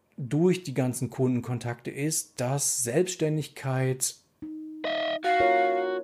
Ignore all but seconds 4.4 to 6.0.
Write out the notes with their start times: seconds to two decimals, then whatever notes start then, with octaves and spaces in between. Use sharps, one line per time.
4.42 D#4
4.85 D#5 E5
5.24 F#4 F5
5.40 F4 A#4 C#5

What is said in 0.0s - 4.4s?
durch die ganzen Kundenkontakte ist, dass Selbstständigkeit